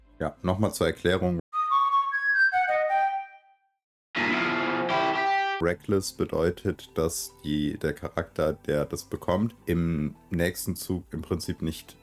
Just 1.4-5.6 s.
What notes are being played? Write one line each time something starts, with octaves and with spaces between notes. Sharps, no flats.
D#6
C#6
C#6
G#6
G6
F#5
D#5
G5
G2 A#2
E2 F3
E4 G4
G4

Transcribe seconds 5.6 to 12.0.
Reckless bedeutet, dass die, der Charakter, der das bekommt, im nächsten Zug im Prinzip nicht